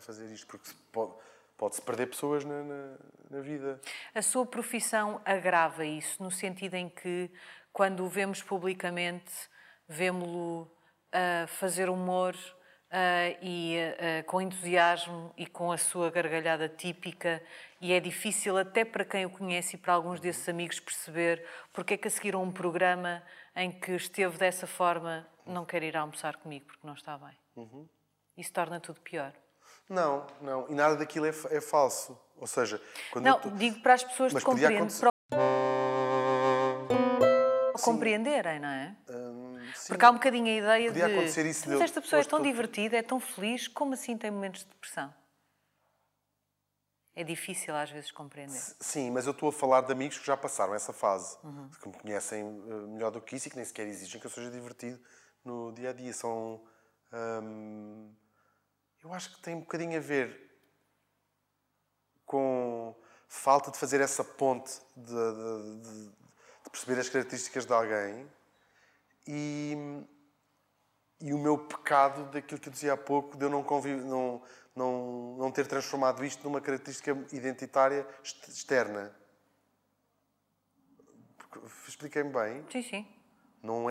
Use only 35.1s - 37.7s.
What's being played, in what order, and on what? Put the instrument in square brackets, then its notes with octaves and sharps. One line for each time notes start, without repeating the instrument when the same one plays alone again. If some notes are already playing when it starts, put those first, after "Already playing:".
[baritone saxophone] C3 [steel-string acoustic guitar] D4
[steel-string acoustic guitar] B3 C4
C5 E5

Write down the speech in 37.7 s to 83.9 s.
o compreenderem, não é? Hum, Porque há um bocadinho a ideia podia de. Acontecer isso mas esta pessoa é tão divertida, é tão feliz, como assim tem momentos de depressão? É difícil às vezes compreender. Sim, mas eu estou a falar de amigos que já passaram essa fase, uhum. que me conhecem eh, melhor do que isso e que nem sequer exigem que eu seja divertido no dia a dia. São. Hum, eu acho que tem um bocadinho a ver com falta de fazer essa ponte, de, de, de, de perceber as características de alguém e, e o meu pecado daquilo que eu dizia há pouco, de eu não, conviv, não, não, não ter transformado isto numa característica identitária externa. Expliquei-me bem? Sim, sim. Não